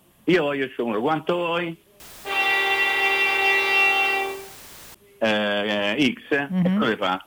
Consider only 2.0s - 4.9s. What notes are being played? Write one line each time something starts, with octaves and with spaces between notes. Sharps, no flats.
A#2 A3 C#4 G4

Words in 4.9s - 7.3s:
Eh, X, mm-hmm. e cosa fa?